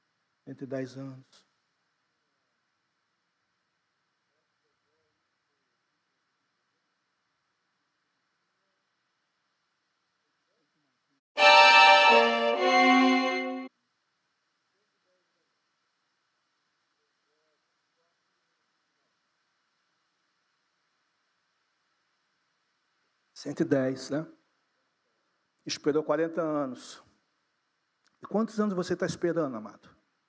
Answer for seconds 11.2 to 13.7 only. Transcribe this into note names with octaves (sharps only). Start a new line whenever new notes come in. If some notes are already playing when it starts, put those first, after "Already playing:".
D5 G5 A5 A#5 E6
A#3 D5
C4 F#4 C7